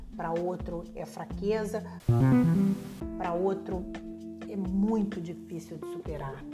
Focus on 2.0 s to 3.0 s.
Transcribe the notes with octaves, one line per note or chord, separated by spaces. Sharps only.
A#2
C3
B3
E3
G3